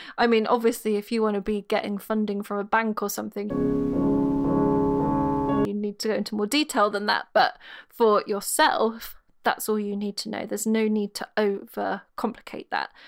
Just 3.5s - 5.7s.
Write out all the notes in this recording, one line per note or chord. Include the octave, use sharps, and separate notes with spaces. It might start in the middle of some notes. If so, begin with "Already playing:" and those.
Already playing: C#3 F3 G#3 B3 C#5
D#2 C#3 F3 G#3 C#4
D#2 C#3 F3 G#3 C#4
D#2 C#3 G#3
C#3 G#3 C#5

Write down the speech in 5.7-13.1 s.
you need to go into more detail than that. But for yourself, that's all you need to know. There's no need to overcomplicate that.